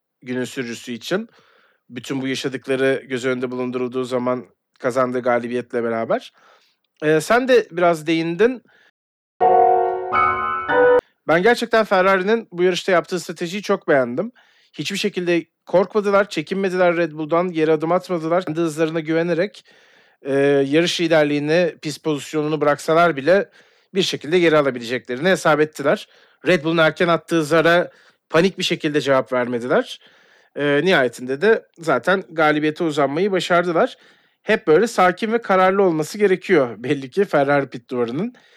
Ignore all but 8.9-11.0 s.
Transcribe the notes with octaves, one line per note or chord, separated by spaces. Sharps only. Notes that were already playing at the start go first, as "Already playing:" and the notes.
F#4 A#4 C5 F5 F#5 A5
C6 D#6 E6 F#6 C#7
B4 D5 G5 A#5 F#6 A6